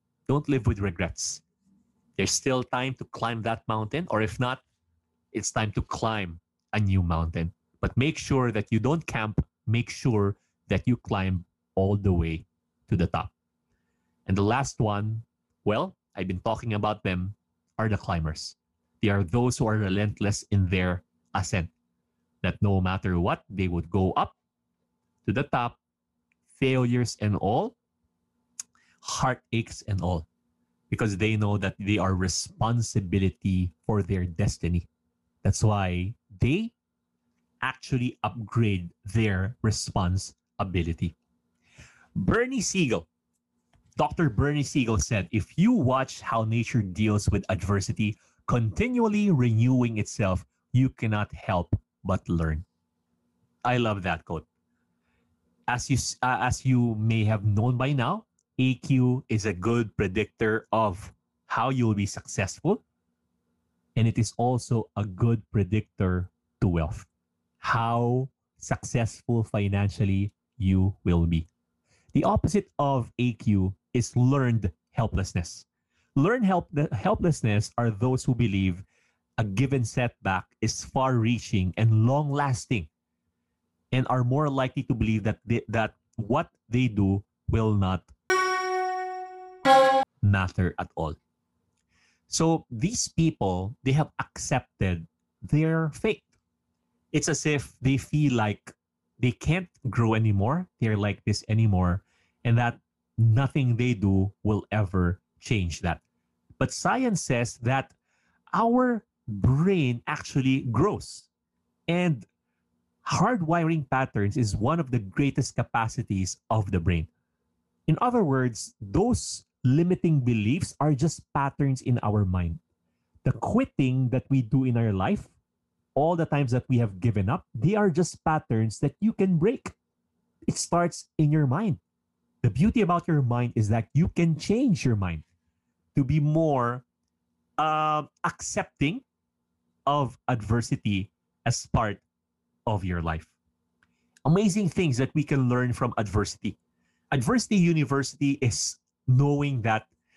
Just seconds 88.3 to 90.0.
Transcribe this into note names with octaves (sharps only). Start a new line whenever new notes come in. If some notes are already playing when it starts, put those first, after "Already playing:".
Already playing: F#4
C4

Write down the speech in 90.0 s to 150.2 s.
matter at all. So these people, they have accepted their fate. It's as if they feel like they can't grow anymore. They're like this anymore. And that nothing they do will ever change that. But science says that our brain actually grows. And hardwiring patterns is one of the greatest capacities of the brain. In other words, those limiting beliefs are just patterns in our mind. The quitting that we do in our life, all the times that we have given up, they are just patterns that you can break. It starts in your mind. The beauty about your mind is that you can change your mind to be more uh, accepting of adversity as part of your life. Amazing things that we can learn from adversity. Adversity University is knowing that